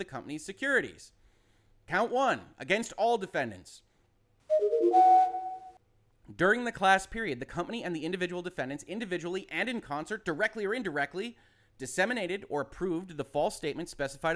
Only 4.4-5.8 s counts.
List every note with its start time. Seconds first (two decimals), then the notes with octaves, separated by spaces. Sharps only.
4.50 D#5
4.61 G#4
4.71 A#4
4.82 F4
4.92 F#5